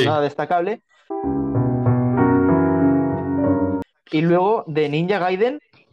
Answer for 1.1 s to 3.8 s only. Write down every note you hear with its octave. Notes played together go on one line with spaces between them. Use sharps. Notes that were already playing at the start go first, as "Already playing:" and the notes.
Already playing: E4 G4
C#2
B2
B2
G4
F#2 F#4 A#4
E3
C#3
F#2
D5
G2 A#4 C#5